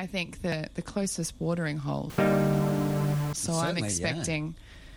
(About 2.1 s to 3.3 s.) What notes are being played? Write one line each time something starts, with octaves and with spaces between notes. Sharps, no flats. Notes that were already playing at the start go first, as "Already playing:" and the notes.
D3 G3 A#3 D#4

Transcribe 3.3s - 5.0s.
So I'm Certainly, yeah. expecting